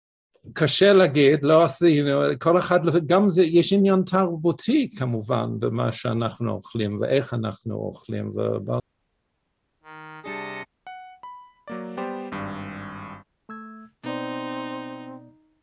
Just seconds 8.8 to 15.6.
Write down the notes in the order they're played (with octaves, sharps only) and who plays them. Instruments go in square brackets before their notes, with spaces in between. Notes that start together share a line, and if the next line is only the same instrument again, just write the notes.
[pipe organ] D#3
[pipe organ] C3 D#5 A#6 [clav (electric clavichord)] G3 D4 G#4 [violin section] A5 C#7
[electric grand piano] F#5
B5
F#3 A#3 D5
G3 B3 G4 C5 D5
G#1 G2 G3
[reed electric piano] A3 E6 G#6
[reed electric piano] B2 B3 D5 [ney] C4 [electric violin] D#4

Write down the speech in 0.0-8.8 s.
קשה להגיד, לא עשינו, כל אחד, גם זה, יש עניין תרבותי כמובן במה שאנחנו אוכלים ואיך אנחנו אוכלים, ובל